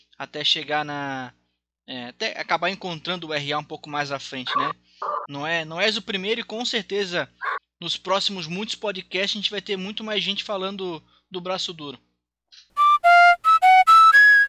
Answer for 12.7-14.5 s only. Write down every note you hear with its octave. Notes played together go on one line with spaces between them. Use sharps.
D6
F5
E6
F#5
E6
G#6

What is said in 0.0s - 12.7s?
Até chegar na. É, até acabar encontrando o RA um pouco mais à frente, né? Não é, não és o primeiro e com certeza nos próximos muitos podcasts a gente vai ter muito mais gente falando do braço duro.